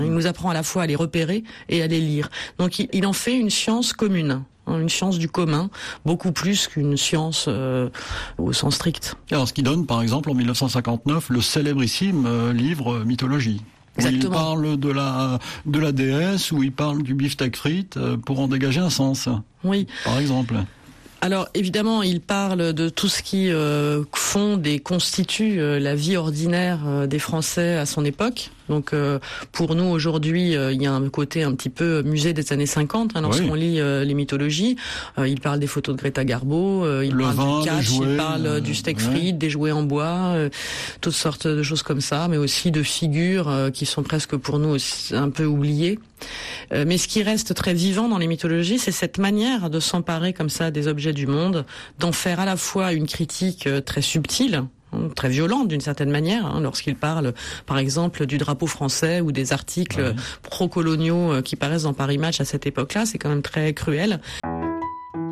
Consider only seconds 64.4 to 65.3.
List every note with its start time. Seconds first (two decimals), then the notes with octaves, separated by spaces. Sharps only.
64.43 E2
64.62 E4
64.82 B5
65.14 E3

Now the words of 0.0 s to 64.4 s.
il nous apprend à la fois à les repérer et à les lire. Donc il, en fait une science commune hein, une science du commun, beaucoup plus qu'une science euh, au sens strict. Alors, ce qui donne, par exemple, en 1959, le célébrissime euh, livre Mythologie. Exactement. Où il parle de la de la déesse, où il parle du beefsteak frites euh, pour en dégager un sens. Oui. Par exemple. Alors évidemment, il parle de tout ce qui euh, fonde et constitue euh, la vie ordinaire euh, des Français à son époque. Donc euh, pour nous aujourd'hui, il y a un côté un petit peu musée des années 50 hein, lorsqu'on lit les mythologies. il parle des photos de Greta Garbo, il parle du catch, il parle du steak frites, des jouets en bois, toutes sortes de choses comme ça, mais aussi de figures qui sont presque pour nous un peu oubliées. mais ce qui reste très vivant dans les mythologies, c'est cette manière de s'emparer comme ça des objets du monde, d'en faire à la fois une critique euh, très subtile, hein, très violente d'une certaine manière, hein, lorsqu'il parle, par exemple, du drapeau français ou des articles pro-coloniaux euh, qui paraissent dans Paris Match à cette époque-là, c'est quand même très cruel,